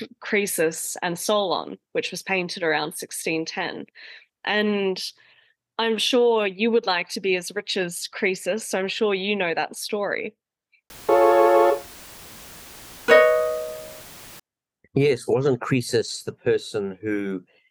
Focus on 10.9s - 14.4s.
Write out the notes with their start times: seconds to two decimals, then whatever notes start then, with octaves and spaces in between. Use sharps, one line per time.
11.09 F4 G#4 A4 C#5
13.08 B4 C#5 D#5